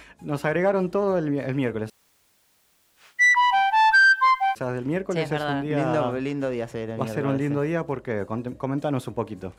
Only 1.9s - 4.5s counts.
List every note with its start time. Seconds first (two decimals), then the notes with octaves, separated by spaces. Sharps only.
3.20 B6
3.36 B5
3.52 G5
3.72 A5
3.93 G6
4.21 C6
4.41 G5